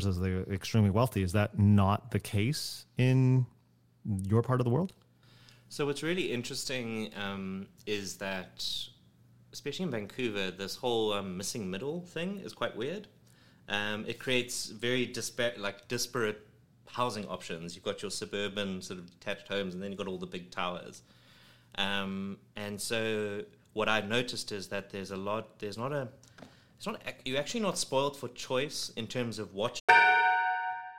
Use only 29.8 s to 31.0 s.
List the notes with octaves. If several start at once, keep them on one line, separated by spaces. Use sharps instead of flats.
F#5 A#5 G6 A6 D7 E7